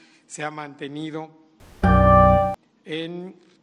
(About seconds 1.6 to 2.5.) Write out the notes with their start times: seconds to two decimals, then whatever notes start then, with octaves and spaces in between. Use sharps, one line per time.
1.83 B1 F#2 D5 G5